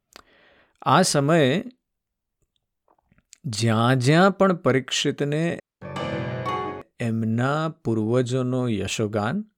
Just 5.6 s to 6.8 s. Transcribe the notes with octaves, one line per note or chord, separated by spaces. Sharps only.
F#1 C#4 D5
G#1 E3 B3 G#4 D5
B2 B4 C5
F#6 A#6
F#4 G#4
C#4 D#4